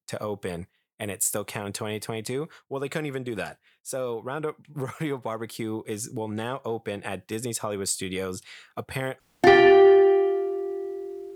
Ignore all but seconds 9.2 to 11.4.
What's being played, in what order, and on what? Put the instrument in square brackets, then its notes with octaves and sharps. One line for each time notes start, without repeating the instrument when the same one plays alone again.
[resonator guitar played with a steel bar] F4 G4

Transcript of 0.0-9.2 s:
to open and it still count 2022. Well, they couldn't even do that. So Roundup Rodeo Barbecue is will now open at Disney's Hollywood Studios, apparent